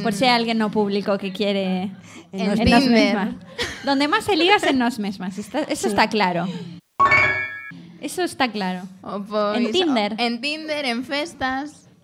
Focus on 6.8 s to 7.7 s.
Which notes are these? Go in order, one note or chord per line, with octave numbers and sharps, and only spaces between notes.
C#6
A6
C#7
D7
G#6